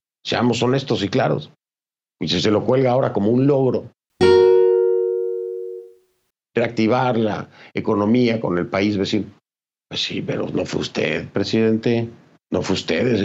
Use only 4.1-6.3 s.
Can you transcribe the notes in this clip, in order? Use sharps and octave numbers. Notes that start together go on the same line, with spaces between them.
F#4 A#4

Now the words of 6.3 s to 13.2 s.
reactivar la economía con el país vecino, pues sí, pero no fue usted, presidente. No fue usted,